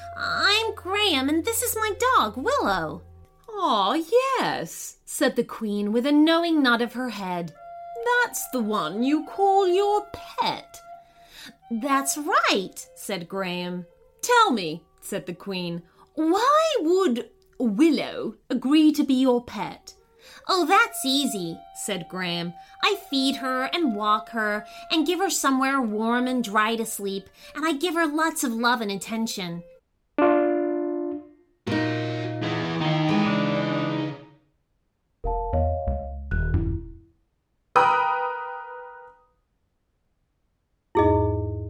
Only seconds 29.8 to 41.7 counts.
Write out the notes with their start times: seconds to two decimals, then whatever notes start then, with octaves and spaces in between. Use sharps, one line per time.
30.18 D4 F4
31.67 A#2 D#4 F#4 A#4
32.43 E3 E4 G#4
32.81 D#3 D#4 F5
33.09 E3 G#3 G5 G#5
33.26 C#3 D4
35.24 E1 A#4 F5 A5
35.53 E2 C#5 D#5 F5
35.87 C#2
36.31 D#1 F#6
36.54 F#2 E4
37.76 A#4 B4 G5 B5 D#6
40.95 E2 G#2 D#4 E4 G#4 D#5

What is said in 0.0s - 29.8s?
I'm Graham, and this is my dog, Willow. Ah, yes, said the Queen with a knowing nod of her head. That's the one you call your pet. That's right, said Graham. Tell me, said the Queen, why would Willow agree to be your pet? Oh, that's easy, said Graham. I feed her and walk her and give her somewhere warm and dry to sleep, and I give her lots of love and attention.